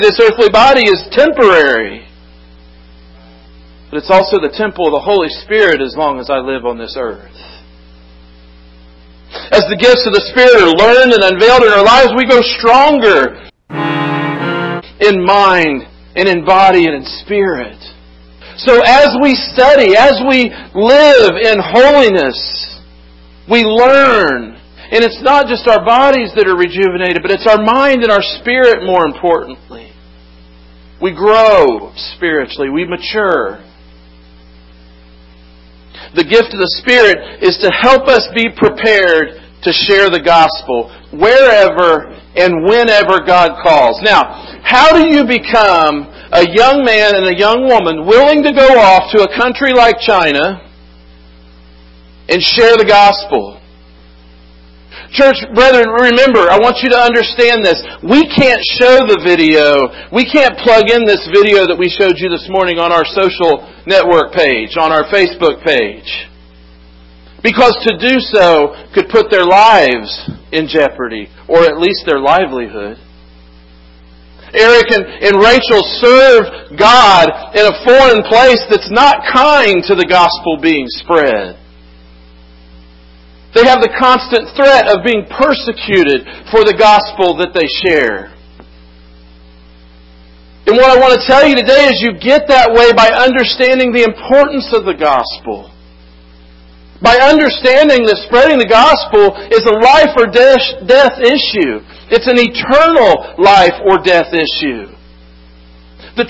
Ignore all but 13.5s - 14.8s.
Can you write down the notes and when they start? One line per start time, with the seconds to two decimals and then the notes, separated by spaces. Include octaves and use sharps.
13.71 D3 E3 G#3
14.38 C#3 F3 A#3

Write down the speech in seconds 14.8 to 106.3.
in mind and in body and in spirit. So as we study, as we live in holiness, We learn. And it's not just our bodies that are rejuvenated, but it's our mind and our spirit more importantly. We grow spiritually. We mature. The gift of the Spirit is to help us be prepared to share the gospel wherever and whenever God calls. Now, how do you become a young man and a young woman willing to go off to a country like China and share the gospel? Church brethren, remember, I want you to understand this. We can't show the video. We can't plug in this video that we showed you this morning on our social network page, on our Facebook page. Because to do so could put their lives in jeopardy, or at least their livelihood. Eric and, and Rachel serve God in a foreign place that's not kind to the gospel being spread. They have the constant threat of being persecuted for the gospel that they share. And what I want to tell you today is you get that way by understanding the importance of the gospel. By understanding that spreading the gospel is a life or death issue. It's an eternal life or death issue. The